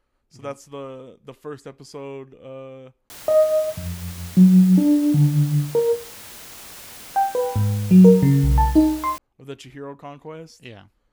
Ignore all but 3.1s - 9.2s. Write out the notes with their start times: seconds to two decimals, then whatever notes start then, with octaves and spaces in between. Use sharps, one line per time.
3.28 D#5
3.77 F2
4.37 F#3
4.78 D4
5.14 D3
5.75 A#4
7.16 G5
7.35 B4
7.56 G#2
7.91 F#3
8.04 A#4
8.23 C#3
8.43 B1
8.58 A5
8.75 D#4
9.04 C6